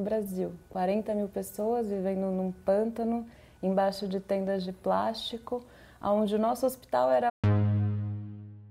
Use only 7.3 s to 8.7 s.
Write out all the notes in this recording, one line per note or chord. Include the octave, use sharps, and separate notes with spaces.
G#2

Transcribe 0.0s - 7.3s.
Brasil. 40 mil pessoas vivendo num pântano, embaixo de tendas de plástico, onde o nosso hospital era